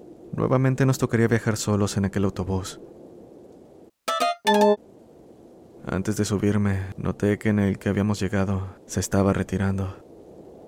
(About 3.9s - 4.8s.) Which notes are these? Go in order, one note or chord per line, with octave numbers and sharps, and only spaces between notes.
D5 E5
D#5 F5
G#3 A5
G#5
A5